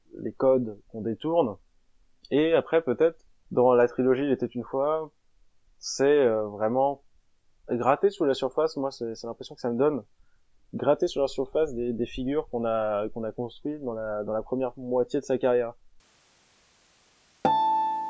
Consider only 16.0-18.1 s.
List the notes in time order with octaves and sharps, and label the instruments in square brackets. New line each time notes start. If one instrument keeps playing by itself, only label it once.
[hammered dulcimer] A5